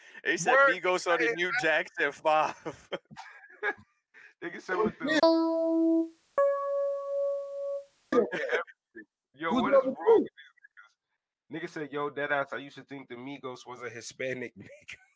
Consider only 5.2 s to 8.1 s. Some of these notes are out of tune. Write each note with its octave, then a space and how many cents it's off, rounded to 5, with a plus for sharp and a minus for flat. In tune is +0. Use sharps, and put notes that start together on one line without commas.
E4 -10
C#5 +20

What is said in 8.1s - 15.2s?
look at everything. Yo, Who's what is number wrong with these niggas? Nigga said, yo, deadass, I used to think the Migos was a Hispanic nigga.